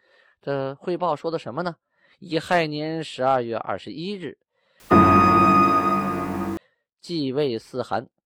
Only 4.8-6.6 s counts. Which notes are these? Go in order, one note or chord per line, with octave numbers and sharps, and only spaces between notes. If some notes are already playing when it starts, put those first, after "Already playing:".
G1 F#2 A2 D#6